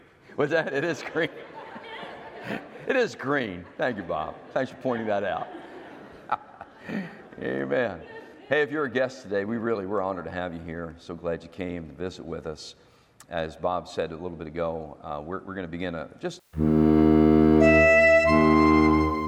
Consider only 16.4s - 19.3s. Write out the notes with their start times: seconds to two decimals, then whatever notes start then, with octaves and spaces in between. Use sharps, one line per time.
16.56 D#2
17.60 E5
18.26 D#2 C6